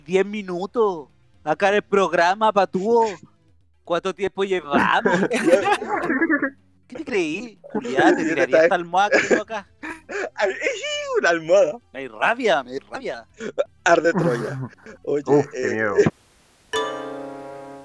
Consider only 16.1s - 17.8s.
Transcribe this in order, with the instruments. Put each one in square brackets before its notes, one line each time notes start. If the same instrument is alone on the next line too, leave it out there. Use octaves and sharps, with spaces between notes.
[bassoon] C#3 [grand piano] C4 C#4 D#4 [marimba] A4 [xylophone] B5 D6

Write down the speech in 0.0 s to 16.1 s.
10 minutos. Acá en el programa, patúo. ¿Cuánto tiempo llevamos? ¿Qué te creí? Julián, te tiraría esta almohada que tengo acá. Una almohada. Me hay rabia, me hay rabia. Arde Troya. Oye, Uf, qué eh, miedo.